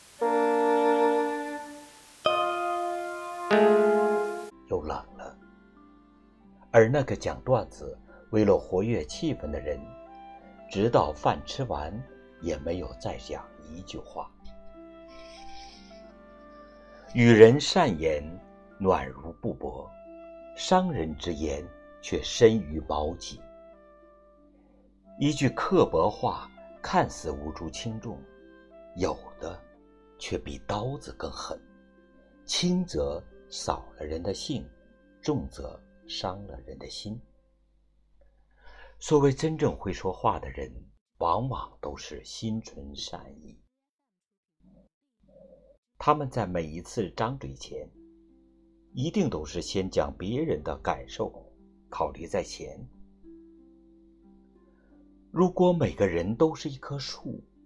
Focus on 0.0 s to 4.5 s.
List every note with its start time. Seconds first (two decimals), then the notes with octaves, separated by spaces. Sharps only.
0.22 A#3 D4
2.26 F4 D#5
3.51 G#3 A3 G#4